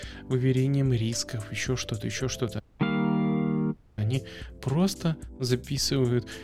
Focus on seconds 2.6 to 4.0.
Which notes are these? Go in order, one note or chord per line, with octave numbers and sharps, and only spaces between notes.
D#3 G3 A#3 F5